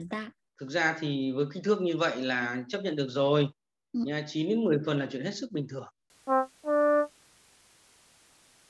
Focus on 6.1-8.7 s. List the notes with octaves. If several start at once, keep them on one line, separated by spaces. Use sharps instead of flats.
C4
D4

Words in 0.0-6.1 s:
chúng ta. thực ra thì với kích thước như vậy là chấp nhận được rồi Ừ. nha 9 đến 10 phần là chuyện hết sức bình thường